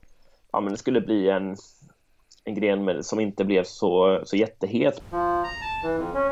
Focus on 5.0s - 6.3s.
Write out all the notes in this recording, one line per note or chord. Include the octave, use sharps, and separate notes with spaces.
F3
A#5
A5
E3
F2
C#4